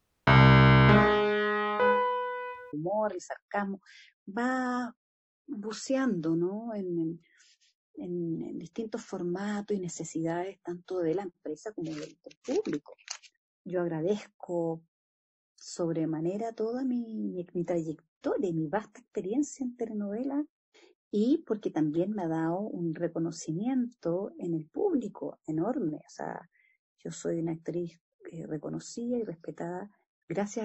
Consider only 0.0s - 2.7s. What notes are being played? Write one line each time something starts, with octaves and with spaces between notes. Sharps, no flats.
C2
G#3
B4